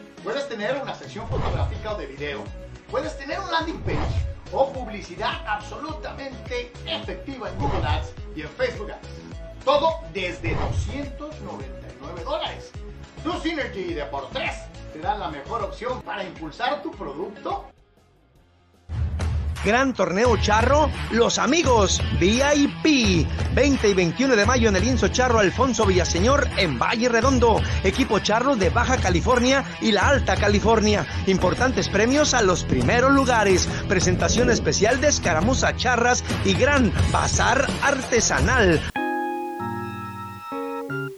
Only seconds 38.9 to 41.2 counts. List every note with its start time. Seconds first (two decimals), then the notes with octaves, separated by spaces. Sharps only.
38.96 C4 D#4 F4 G#5
39.60 G2 A#2 A#5 E6
40.52 C#4 A#4
40.90 C#3 G4 F6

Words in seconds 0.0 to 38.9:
Puedes tener una sección fotográfica o de video, puedes tener un landing page o publicidad absolutamente efectiva en Google Ads y en Facebook Ads. Todo desde 299 dólares. DoSynergy y Deportes te dan la mejor opción para impulsar tu producto Gran torneo charro, los amigos VIP. 20 y 21 de mayo en el Inso Charro Alfonso Villaseñor en Valle Redondo. Equipo charro de Baja California y la Alta California. Importantes premios a los primeros lugares. Presentación especial de escaramuza charras y gran bazar artesanal.